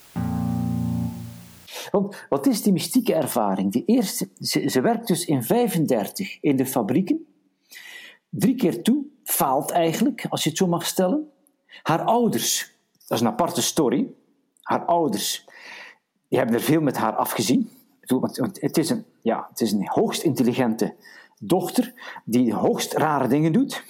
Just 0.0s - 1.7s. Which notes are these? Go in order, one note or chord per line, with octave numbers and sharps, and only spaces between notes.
F2 A#2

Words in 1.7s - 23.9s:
Want wat is die mystieke ervaring? De eerste, ze, ze werkt dus in 35 in de fabrieken, drie keer toe, faalt eigenlijk, als je het zo mag stellen. Haar ouders, dat is een aparte story. Haar ouders, die hebben er veel met haar afgezien. Want het is een, ja, het is een hoogst intelligente dochter die hoogst rare dingen doet.